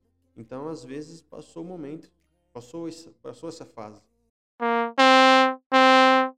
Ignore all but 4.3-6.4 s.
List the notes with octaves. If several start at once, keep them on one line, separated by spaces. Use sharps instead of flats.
A#3
C4
C4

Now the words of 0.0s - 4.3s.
Então, às vezes, passou o momento, passou essa, passou essa fase